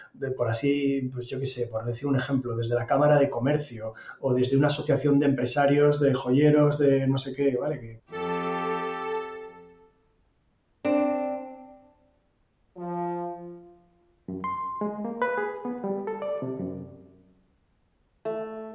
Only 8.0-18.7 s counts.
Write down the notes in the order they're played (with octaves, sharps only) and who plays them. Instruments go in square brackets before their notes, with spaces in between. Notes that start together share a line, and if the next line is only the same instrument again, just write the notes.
[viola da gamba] F2 G4 [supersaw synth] A4
[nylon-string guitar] C4 D4
[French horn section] F3
[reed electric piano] F#2
C6
G#3
A#3
B4
G#4
B3
G3
A4
D5
C3
F#2
[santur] A3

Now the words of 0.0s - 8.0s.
de, por así, pues yo qué sé, por decir un ejemplo, desde la Cámara de Comercio o desde una asociación de empresarios, de joyeros, de no sé qué, ¿vale?